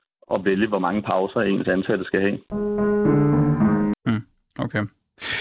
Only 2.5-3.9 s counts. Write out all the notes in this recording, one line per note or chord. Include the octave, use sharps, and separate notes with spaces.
G#3
G#3
D3
D#2
G#2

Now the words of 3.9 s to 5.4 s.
Mm, okay.